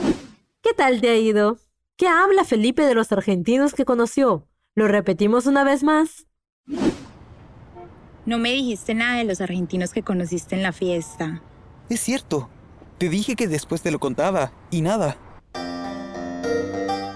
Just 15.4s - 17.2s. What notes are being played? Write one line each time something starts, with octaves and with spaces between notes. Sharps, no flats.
F2 G4 G5
G3
F2
G2 A#4 A#5
G2
G4 G5